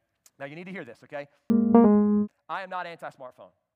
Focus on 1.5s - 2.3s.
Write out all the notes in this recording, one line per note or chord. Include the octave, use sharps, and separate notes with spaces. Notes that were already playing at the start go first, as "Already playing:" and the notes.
Already playing: G#3 A#3
A#3
G#3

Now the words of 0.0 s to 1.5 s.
Now you need to hear this, okay?